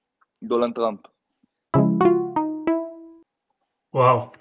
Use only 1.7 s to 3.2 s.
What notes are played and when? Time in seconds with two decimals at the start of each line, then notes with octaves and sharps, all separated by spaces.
1.74 C#3 F3 G#3 E4
2.01 F#4
2.05 F4
2.36 D#4
2.67 E4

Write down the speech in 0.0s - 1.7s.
דולן טראמפ.